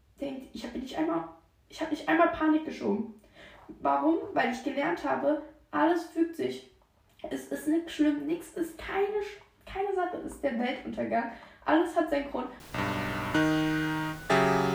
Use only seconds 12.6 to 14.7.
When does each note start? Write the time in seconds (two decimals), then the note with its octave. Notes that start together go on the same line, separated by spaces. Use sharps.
12.74 B1 G2
13.34 D#3 D#4 F#6
14.30 C#3 F#3 G4 G#4 E5 A6